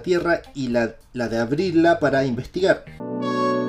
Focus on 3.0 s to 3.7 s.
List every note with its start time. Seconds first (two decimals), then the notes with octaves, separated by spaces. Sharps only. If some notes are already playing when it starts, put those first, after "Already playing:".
Already playing: B2 F#3 A3 D4
3.19 C#5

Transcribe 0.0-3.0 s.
tierra y la, la, de abrirla para investigar,